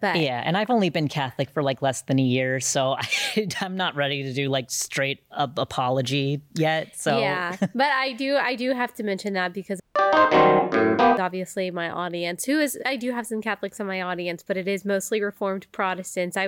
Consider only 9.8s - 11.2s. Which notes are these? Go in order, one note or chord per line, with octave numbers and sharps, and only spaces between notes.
G4 D5
D#4 C5
D#3 F#3 G3 C4 C#4
F#2 A2
A#3 B3 G4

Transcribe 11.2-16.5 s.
obviously my audience, who is I do have some Catholics in my audience, but it is mostly Reformed Protestants. I